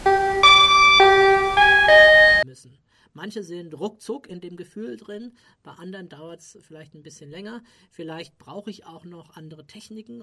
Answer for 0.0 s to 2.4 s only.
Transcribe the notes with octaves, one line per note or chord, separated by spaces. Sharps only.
G4
D6
G4
G#5
D#5